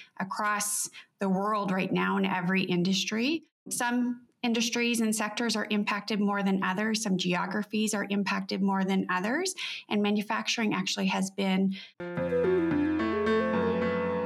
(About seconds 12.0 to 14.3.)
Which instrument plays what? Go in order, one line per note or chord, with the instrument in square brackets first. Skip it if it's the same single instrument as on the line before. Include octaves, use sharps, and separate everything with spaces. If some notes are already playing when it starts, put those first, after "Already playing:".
Already playing: [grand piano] F3
[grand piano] F2 [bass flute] C5
[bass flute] B4
[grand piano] F3 [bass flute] F#4
[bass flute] E4
[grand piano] F2 [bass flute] D4
[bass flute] D#4
[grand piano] A3 [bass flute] E4
[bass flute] G#4
[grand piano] A3 [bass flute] A4
[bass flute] C5
[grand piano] F#2 [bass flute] B4
[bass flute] A#4
B4
[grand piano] A3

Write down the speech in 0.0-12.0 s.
across the world right now in every industry. Some industries and sectors are impacted more than others. Some geographies are impacted more than others. And manufacturing actually has been